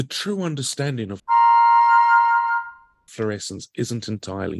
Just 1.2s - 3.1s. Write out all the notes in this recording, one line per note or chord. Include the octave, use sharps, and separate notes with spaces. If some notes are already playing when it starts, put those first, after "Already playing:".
A#5 C6 F6